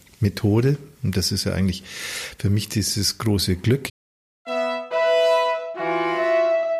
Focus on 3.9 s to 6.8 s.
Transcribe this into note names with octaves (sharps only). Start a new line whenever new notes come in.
B3 E5
B4 E5
E3 F4 F#4
E5